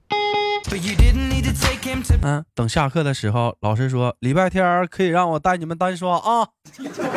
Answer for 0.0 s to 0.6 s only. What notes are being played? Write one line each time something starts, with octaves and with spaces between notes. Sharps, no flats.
G#4
G#4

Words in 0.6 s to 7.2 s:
嗯，等下课的时候，老师说礼拜天可以让我带你们单刷啊，